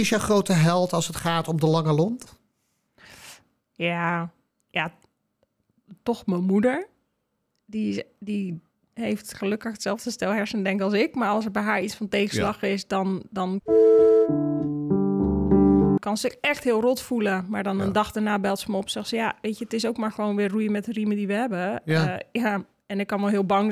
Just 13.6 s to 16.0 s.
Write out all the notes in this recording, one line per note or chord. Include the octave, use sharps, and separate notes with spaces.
E4 A4
E4
D3
D3
G3
D2
G3 D4
D3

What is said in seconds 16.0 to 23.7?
kan ze echt heel rot voelen. Maar dan Ja. een dag daarna belt ze me op. Zegt ze, ja, weet je, het is ook maar gewoon weer roeien met de riemen die we hebben. Ja. Eh, ja, en ik kan wel heel bang